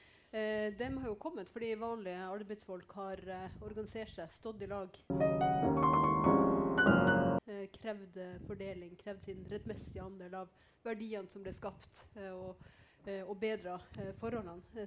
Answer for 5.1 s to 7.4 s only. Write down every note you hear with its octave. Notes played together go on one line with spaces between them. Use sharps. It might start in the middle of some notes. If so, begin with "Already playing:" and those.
Already playing: D#2 C#3 F#3 C#4
D#5
F#5
D#2 D#3 A#3 C#4
C#6
C6
C6
C#6
C2 C3 F3 G#3 C#4 C#6
F#6
G#1 F#2 C#3 F3 A#3 F6
F#6